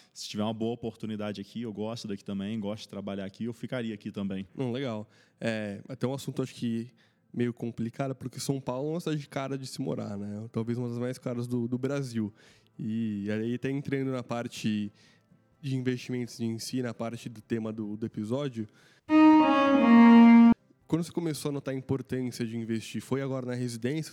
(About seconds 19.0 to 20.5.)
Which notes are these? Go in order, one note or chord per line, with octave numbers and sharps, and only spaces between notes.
D#4
C#4
A#3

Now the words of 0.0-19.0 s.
Se tiver uma boa oportunidade aqui, eu gosto daqui também, gosto de trabalhar aqui, eu ficaria aqui também. Não, legal. É, até um assunto acho que meio complicado, porque São Paulo é uma cidade cara de se morar, né? Talvez uma das mais caras do, do Brasil. E aí até entrando na parte de investimentos em si, na parte do tema do, do episódio,